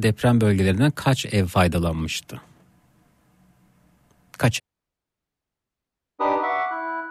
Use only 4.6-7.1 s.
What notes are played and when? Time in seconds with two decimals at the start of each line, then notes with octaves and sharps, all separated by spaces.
6.20 D4 D#4 G4 B4 D#6
6.43 E5 F#5 C#6 D6
6.71 E4 F#6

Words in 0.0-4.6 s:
deprem bölgelerinden kaç ev faydalanmıştı? Kaç